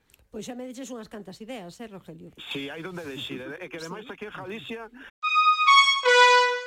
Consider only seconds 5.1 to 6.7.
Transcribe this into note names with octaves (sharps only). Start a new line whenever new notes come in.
D#6
C#6
B4